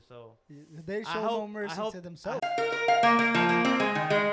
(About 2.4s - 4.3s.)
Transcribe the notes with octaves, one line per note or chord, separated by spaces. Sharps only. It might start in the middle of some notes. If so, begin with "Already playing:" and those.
F5
A#4
A#4
F5
A#3
A#3
F3
A#3
C4
G#3
D#3
G#3